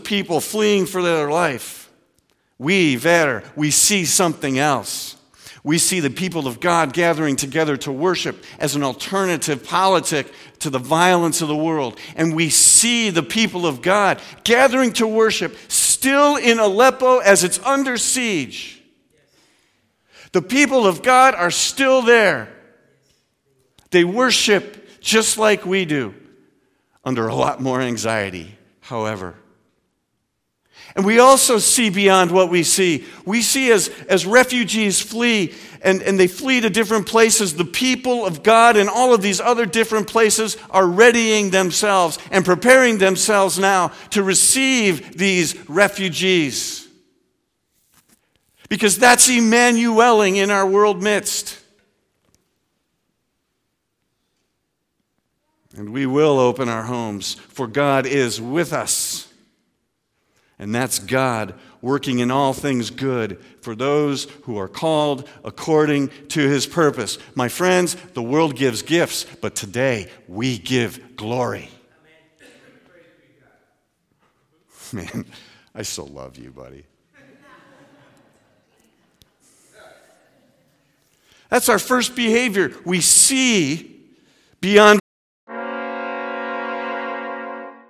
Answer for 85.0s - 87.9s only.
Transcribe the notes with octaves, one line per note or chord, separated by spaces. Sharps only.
A#3 C#4 F#4 B4 C5